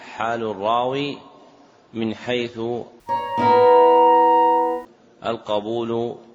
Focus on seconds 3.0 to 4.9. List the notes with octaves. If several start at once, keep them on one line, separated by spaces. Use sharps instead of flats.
C#5 A#5
B3 E4 A#4